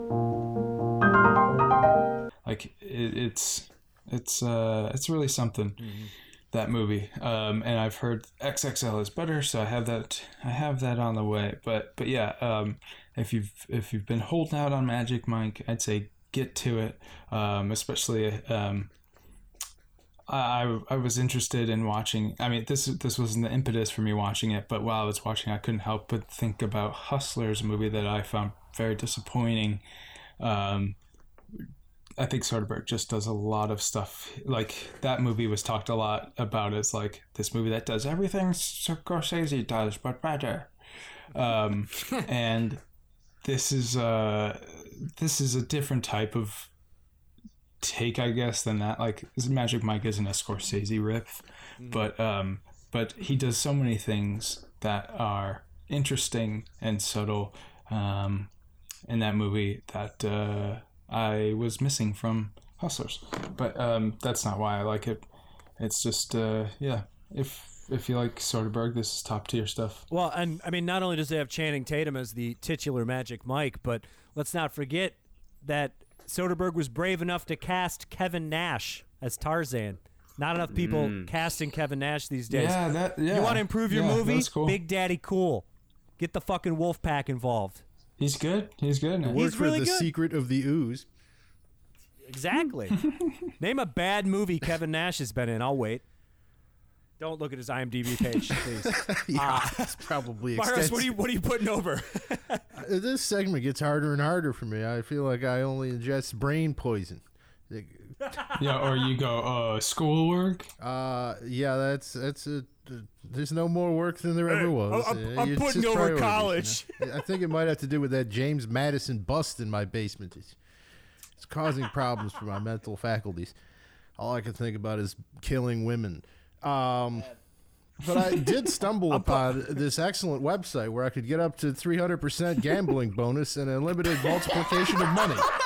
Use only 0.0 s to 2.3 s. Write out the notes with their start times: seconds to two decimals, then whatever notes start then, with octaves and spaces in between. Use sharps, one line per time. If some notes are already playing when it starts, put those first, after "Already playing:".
Already playing: A#3
0.10 A#2
0.32 A#2
0.56 A#3
0.79 A#2
1.01 G3 D#6 G6
1.14 C6 F6
1.24 A#3 A#5 D#6
1.36 G5 C6
1.48 C3
1.59 A#5 D#6
1.71 C3 G5 C6
1.83 D#5 G5
1.94 A#3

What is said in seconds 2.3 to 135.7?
like it, it's it's uh, it's really something. That movie, um, and I've heard XXL is better, so I have that. I have that on the way. But but yeah, um, if you've if you've been holding out on Magic Mike, I'd say get to it. Um, especially um, I, I was interested in watching. I mean, this this wasn't the impetus for me watching it, but while I was watching, I couldn't help but think about Hustlers, a movie that I found very disappointing. Um, I think Soderbergh just does a lot of stuff. Like that movie was talked a lot about as like this movie that does everything Scorsese does, but better. Um, and this is uh, this is a different type of take, I guess, than that. Like Magic Mike isn't a Scorsese riff, but um, but he does so many things that are interesting and subtle um, in that movie that uh, I was missing from Hustlers. But um, that's not why I like it. It's just uh, yeah, if if you like Soderbergh, this is top tier stuff. Well, and I mean, not only does it have Channing Tatum as the titular Magic Mike, but let's not forget that Soderbergh was brave enough to cast Kevin Nash as Tarzan. Not enough people casting Kevin Nash these days. Yeah, that yeah. you want to improve your Yeah, movie? That's cool. Big Daddy Cool. Get the fucking Wolf Pack involved. He's good. He's good. in it. He's for really the good. secret of the ooze. Exactly. Name a bad movie Kevin Nash has been in. I'll wait. Don't look at his IMDb page, please. Yeah, it's probably Myros, what are you what are you putting over? Uh, this segment gets harder and harder for me. I feel like I only ingest brain poison. yeah, or you go uh, schoolwork. Uh, yeah, that's that's a. There's no more work than there ever was. I'm- I'm putting over college. you know? I think it might have to do with that James Madison bust in my basement. It's, it's causing problems for my mental faculties. all I can think about is killing women. Um, but I did stumble upon this excellent website where I could get up to 300% gambling bonus and unlimited multiplication of money.